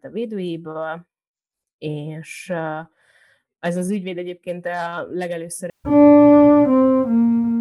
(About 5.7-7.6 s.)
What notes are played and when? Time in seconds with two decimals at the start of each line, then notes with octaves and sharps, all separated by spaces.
5.88 D4
6.68 C4
7.07 A#3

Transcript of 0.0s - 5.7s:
a védőjéből, és ez az ügyvéd egyébként a legelőször